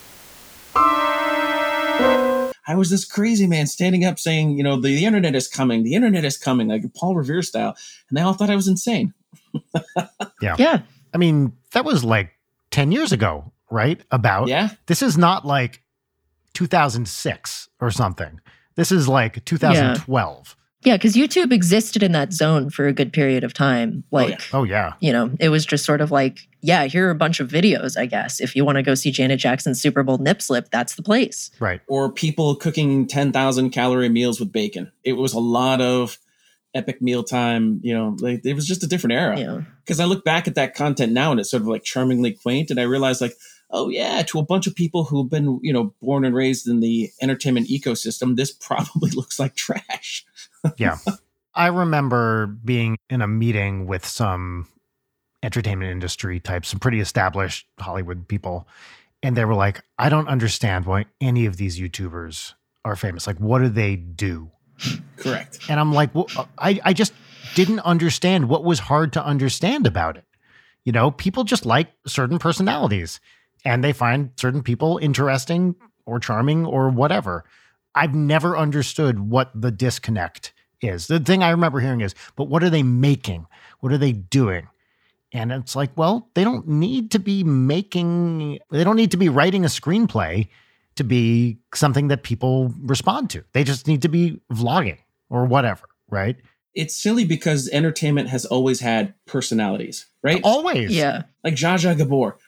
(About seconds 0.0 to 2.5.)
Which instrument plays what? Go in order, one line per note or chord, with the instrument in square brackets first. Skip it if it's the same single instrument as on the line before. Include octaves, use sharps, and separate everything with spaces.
[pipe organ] D4 D#4 E5 [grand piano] C6 D6 E6
[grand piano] B3 C5